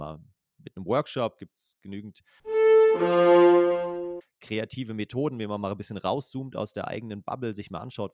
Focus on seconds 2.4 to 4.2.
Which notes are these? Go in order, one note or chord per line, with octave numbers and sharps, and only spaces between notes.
A4
F3